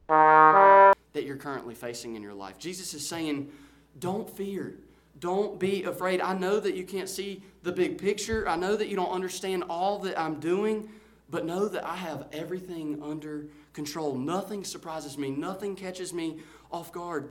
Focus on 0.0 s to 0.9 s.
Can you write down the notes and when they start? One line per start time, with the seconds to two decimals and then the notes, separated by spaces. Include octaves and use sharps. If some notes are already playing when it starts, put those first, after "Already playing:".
0.11 D#3
0.53 G3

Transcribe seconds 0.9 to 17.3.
that you're currently facing in your life. Jesus is saying, Don't fear. Don't be afraid. I know that you can't see the big picture. I know that you don't understand all that I'm doing, but know that I have everything under control. Nothing surprises me, nothing catches me off guard.